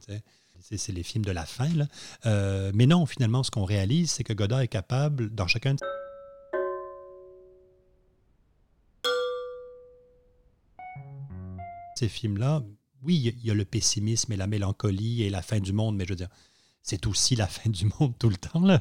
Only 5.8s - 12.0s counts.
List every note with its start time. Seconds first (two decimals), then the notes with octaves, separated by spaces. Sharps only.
5.81 C#5 E6
6.53 F#4 C#5 D#5
9.05 B4 D6 F6
10.79 F#5
10.96 C#3
11.30 F#2
11.58 F5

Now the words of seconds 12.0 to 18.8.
ces films-là, oui, il y a- le pessimisme et la mélancolie et la fin du monde, mais je veux dire, c'est aussi la fin du monde tout le temps.